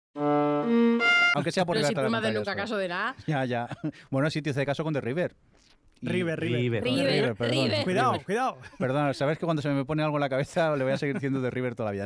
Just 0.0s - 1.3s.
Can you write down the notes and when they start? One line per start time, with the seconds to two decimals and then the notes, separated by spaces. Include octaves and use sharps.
0.17 D3
0.65 A#3
1.01 F5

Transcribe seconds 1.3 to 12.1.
Aunque sea por Pero llevarte si la de nunca caso de nada. Ya, ya. Bueno, sí te hice caso con The River. River, River. River, perdón. Cuidado, cuidado. Perdón, sabes que cuando se me pone algo en la cabeza le voy a seguir diciendo de River toda la vida.